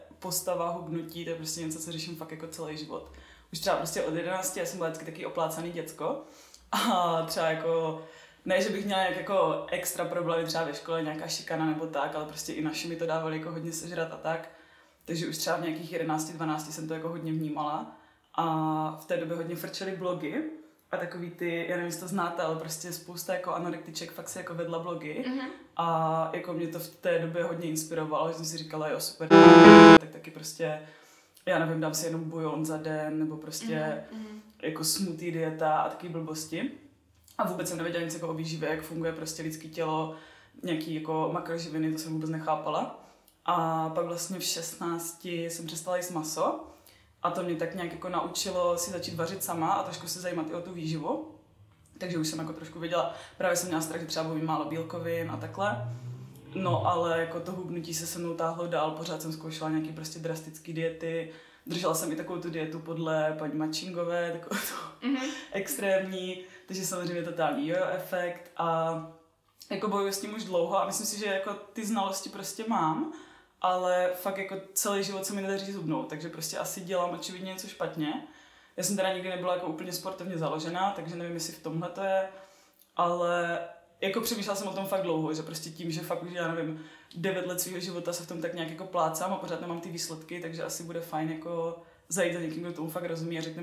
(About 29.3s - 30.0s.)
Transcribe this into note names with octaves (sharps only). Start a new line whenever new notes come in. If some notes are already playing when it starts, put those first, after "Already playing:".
Already playing: E3 G3
F3
G#3